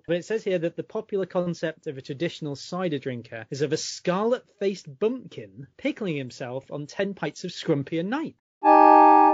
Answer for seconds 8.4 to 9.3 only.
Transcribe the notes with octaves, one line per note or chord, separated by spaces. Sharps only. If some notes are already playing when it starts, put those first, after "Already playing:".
D#4 G4 G#5 A5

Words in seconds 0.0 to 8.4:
But it says here that the popular concept of a traditional cider drinker is of a scarlet-faced bumpkin pickling himself on 10 pints of scrumpy a night.